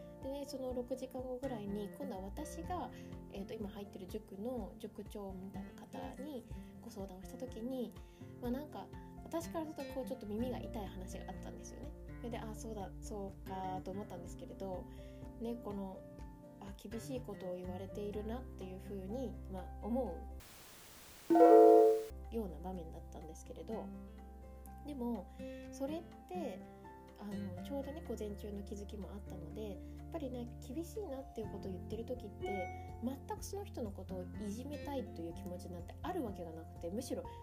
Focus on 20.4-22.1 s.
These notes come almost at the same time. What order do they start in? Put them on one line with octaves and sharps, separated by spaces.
E4 F5 B4 C#5 A4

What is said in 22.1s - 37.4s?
うような場面だったんですけれどでもそれってあのちょうどね午前中の気づきもあったのでやっぱりね厳しいなっていうことを言ってる時って全くその人のことをいじめたいという気持ちなんてあるわけがなくてむしろ